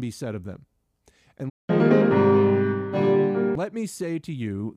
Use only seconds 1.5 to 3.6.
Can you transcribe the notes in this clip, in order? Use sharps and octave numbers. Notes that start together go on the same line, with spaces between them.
D#3 F3 G#3
G3 A#3
G#3 C4
G3 A#3
G#2 C3 G3
A#2 D3 G3
G3 A#3